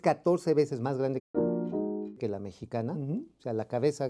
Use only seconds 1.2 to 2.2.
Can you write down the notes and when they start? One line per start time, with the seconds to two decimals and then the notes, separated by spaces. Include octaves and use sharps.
1.34 F3 A#3 D4 F#4 A#4
1.72 G#3 D#4 F#4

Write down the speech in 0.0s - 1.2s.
14 veces más grande